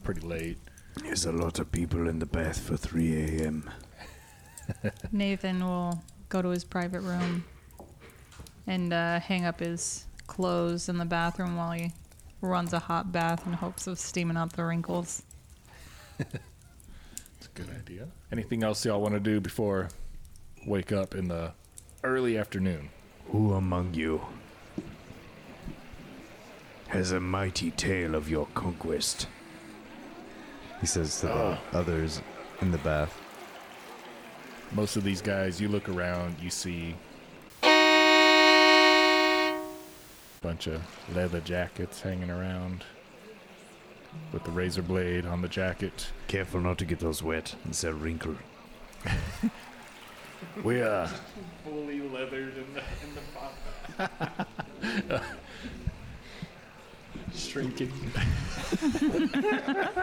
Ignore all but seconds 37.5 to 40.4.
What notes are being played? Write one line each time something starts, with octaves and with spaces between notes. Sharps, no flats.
D#4 F#4